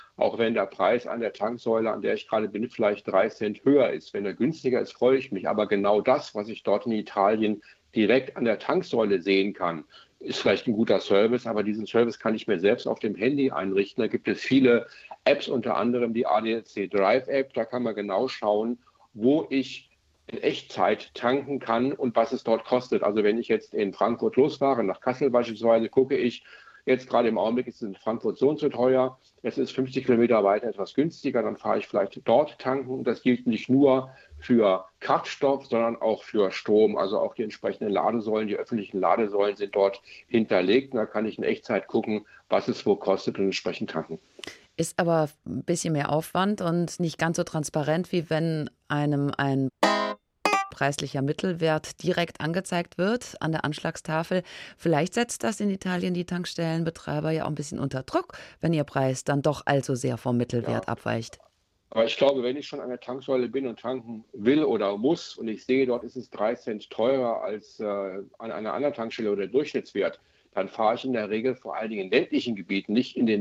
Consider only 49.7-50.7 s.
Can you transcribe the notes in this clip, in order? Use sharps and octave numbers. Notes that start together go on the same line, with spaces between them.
G#3 C4 E4
G#4
G4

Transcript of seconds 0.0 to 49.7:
auch wenn der Preis an der Tanksäule, an der ich gerade bin, vielleicht drei Cent höher ist. Wenn er günstiger ist, freue ich mich. Aber genau das, was ich dort in Italien direkt an der Tanksäule sehen kann, ist vielleicht ein guter Service, aber diesen Service kann ich mir selbst auf dem Handy einrichten. Da gibt es viele Apps, unter anderem die ADAC Drive App. Da kann man genau schauen, wo ich in Echtzeit tanken kann und was es dort kostet. Also wenn ich jetzt in Frankfurt losfahre, nach Kassel beispielsweise, gucke ich, jetzt gerade im Augenblick ist es in Frankfurt so und so teuer, es ist 50 Kilometer weiter etwas günstiger, dann fahre ich vielleicht dort tanken. Das gilt nicht nur für Kraftstoff, sondern auch für Strom. Also auch die entsprechenden Ladesäulen, die öffentlichen Ladesäulen sind dort hinterlegt. Und da kann ich in Echtzeit gucken, was es wo kostet und entsprechend tanken. Ist aber ein bisschen mehr Aufwand und nicht ganz so transparent, wie wenn einem ein